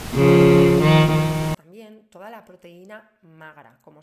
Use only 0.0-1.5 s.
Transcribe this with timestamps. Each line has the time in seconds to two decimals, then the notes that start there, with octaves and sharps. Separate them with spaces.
0.15 C#3 F3
0.82 D#3
1.15 D#3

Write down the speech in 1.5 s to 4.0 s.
también toda la proteína magra, como